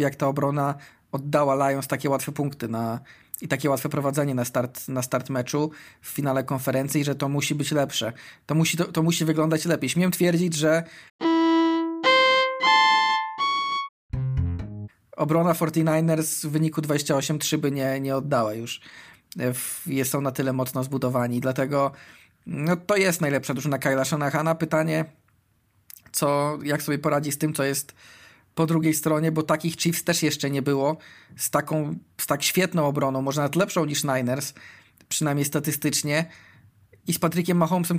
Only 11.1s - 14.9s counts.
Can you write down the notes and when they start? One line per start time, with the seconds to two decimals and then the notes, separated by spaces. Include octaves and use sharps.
11.21 E4
12.04 C5
12.61 A5 C6
13.39 C#6
14.13 C3
14.37 F2
14.59 G#2